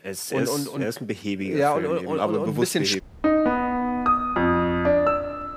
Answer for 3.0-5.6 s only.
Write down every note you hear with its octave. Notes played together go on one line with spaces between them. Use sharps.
D#4
B3
D#6
F2
D4
E6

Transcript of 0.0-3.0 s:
Es- er ist- er ist ein behäbiger ja, Film und, eben, und, aber und, und ein bisschen behäbig.